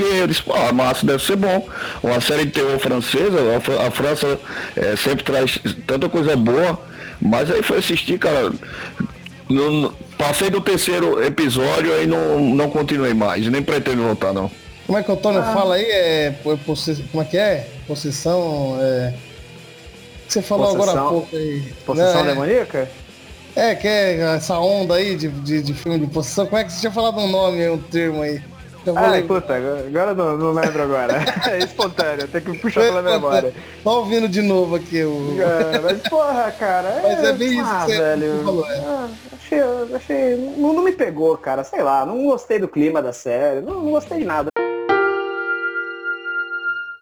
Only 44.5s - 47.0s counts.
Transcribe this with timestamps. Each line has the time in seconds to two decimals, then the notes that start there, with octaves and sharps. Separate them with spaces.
44.56 F4 A#4
44.89 G4 F6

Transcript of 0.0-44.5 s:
Eu disse, ah, mas deve ser bom. Uma série de terror francesa, a, França é, sempre traz tanta coisa boa. Mas aí foi assistir, cara. Não, Passei do terceiro episódio e não, não continuei mais, nem pretendo voltar não. Como é que o Tony ah. fala aí? É, como é que é? Possessão. É... Você falou possessão, agora há pouco aí. Possessão né? demoníaca? É, que é essa onda aí de, de, de filme de possessão. Como é que você tinha falado um nome, um termo aí? Ai, puta, agora não, não lembro agora. é espontâneo, tem que puxar pela memória. Tá ouvindo de novo aqui o. É, mas porra, cara. É, mas é bem isso ah, que você velho. falou. É. Ah, achei, achei. Não, não, me pegou, cara. Sei lá, não gostei do clima da série. Não, não gostei de nada.